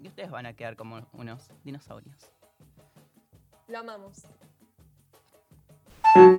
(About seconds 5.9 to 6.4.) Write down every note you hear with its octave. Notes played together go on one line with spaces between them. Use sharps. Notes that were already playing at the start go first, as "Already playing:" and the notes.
A5
F#3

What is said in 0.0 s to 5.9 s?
y ustedes van a quedar como unos dinosaurios. Lo amamos.